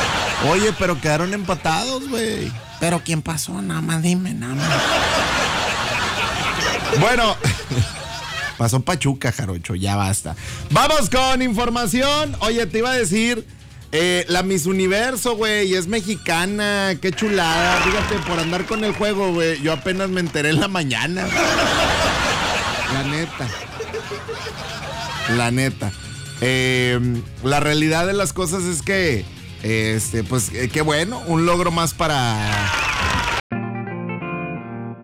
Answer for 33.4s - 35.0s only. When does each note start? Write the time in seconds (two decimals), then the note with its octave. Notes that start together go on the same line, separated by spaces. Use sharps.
33.52 A#2 F4
33.55 G3
33.63 F4
33.75 G4
33.86 A#2 G4
33.91 F3
34.09 A4
34.21 E2 D3 F3 F4
34.56 A#2 G3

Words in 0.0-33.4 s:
Oye, pero quedaron empatados, güey. Pero ¿quién pasó? Nada más dime, nada más. Bueno. Pasó Pachuca, Jarocho, ya basta. Vamos con información. Oye, te iba a decir, eh, la Miss Universo, güey, es mexicana, qué chulada. Fíjate, por andar con el juego, güey, yo apenas me enteré en la mañana. La neta. La neta. Em, la realidad de las cosas es que, este, pues, eh, qué bueno, un logro más para,